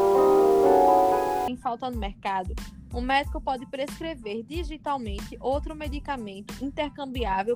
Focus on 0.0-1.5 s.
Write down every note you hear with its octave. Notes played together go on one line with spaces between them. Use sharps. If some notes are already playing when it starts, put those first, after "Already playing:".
Already playing: G3 A#3 F4 G4 A#4
C4 D#4
A#3
C#4 F#4 A4
E4
G#4 B4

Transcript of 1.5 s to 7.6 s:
em falta no mercado, o médico pode prescrever digitalmente outro medicamento intercambiável